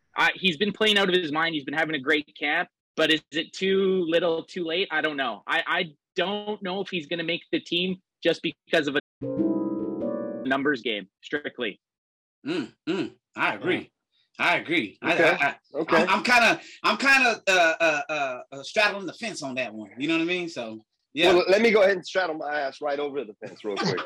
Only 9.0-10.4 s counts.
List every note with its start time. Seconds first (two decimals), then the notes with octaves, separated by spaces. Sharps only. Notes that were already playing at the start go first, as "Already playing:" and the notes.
9.21 C3 C#4 G#4 A#4 C5
9.37 G3 G#3 D#4 E4 F#4 G#4
9.79 F#4 A4
10.00 A#3 B3 B4 C#5 D5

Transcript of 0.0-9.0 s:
Uh, he's been playing out of his mind. He's been having a great camp, but is it too little, too late? I don't know. I, I don't know if he's going to make the team just because of a